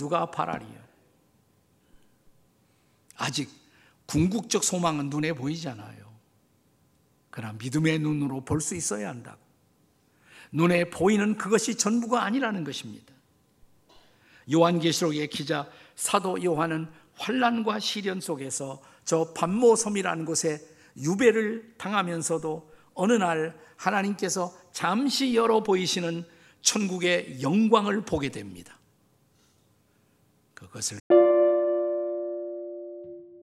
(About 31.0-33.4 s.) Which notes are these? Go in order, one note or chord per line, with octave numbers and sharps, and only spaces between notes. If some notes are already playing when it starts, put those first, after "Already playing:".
F4 D5